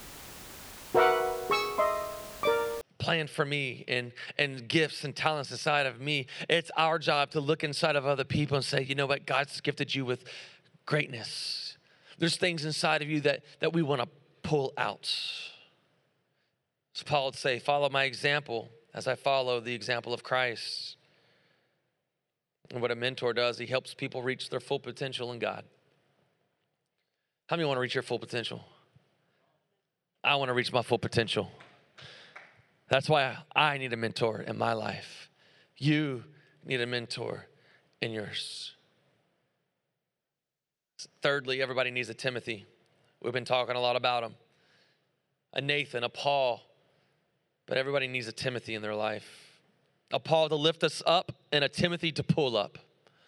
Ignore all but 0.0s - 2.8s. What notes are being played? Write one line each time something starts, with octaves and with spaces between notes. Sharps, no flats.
F#4 A#4 B4 E5 F#5 D6
G#4 C#6 E6
D#5 E5 C6
A#4 D5 D6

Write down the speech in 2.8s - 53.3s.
planned for me and, and gifts and talents inside of me. It's our job to look inside of other people and say, you know what, God's gifted you with greatness. There's things inside of you that, that we want to pull out. As Paul would say, follow my example as I follow the example of Christ. And what a mentor does, he helps people reach their full potential in God. How many want to reach your full potential? I want to reach my full potential. That's why I need a mentor in my life. You need a mentor in yours. Thirdly, everybody needs a Timothy. We've been talking a lot about him. A Nathan, a Paul, but everybody needs a Timothy in their life. A Paul to lift us up and a Timothy to pull up.